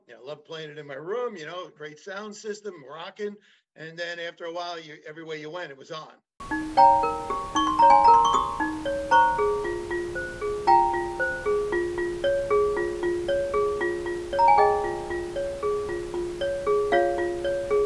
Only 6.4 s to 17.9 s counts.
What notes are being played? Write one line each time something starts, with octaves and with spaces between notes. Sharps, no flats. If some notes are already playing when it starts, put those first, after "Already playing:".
Already playing: G4
D#4
C#5 G5 A#5
A#4
G4
D#4 C#6
C6
C#5 A#5
G#5 C6
A#4 A#5
C6
C#6
G4 C6 D#6
D#4
C#5
C5 A#5 C#6
G#4
F4
F4
C5
G#4
F4 G5 A#5
F4
C5
G#4
F4
F4
C#5
G#4
F4
F4
C#5
G#4
F4
F4
C#5
A#5
G#5
G#4 D#5 G5
F4
F4
C#5
G#4
F4
F4
C#5
G#4
F4 C#5 F5
F4
C#5
G#4